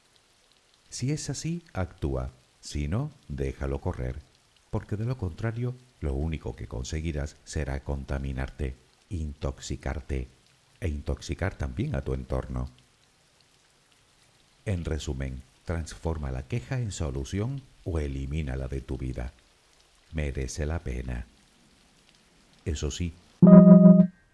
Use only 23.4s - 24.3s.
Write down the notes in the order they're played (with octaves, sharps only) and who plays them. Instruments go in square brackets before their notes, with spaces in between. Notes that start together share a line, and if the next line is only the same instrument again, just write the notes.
[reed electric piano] F3 G3 D#5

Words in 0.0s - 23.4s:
si es así, actúa. Si no, déjalo correr, porque de lo contrario lo único que conseguirás será contaminarte, intoxicarte e intoxicar también a tu entorno. En resumen, transforma la queja en solución o elimínala de tu vida. Merece la pena. Eso sí,